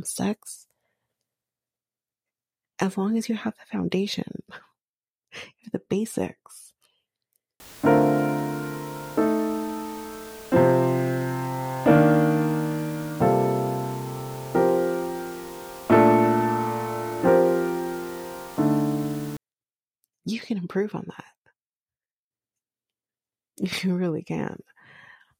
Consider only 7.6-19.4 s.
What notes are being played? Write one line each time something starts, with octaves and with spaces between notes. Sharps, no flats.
D3 A3 C4 F4 A#4
A3 D#4 A4
C3 F3 C4
D#3 A#3 D4
C3 G3 A#3 F4 A4
F3 C4 G4 A#4
A#2 A3 D4 A4
F3 C4 G4 A#4
D3 A3 D#4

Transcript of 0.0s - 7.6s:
Sex, as long as you have the foundation, the basics,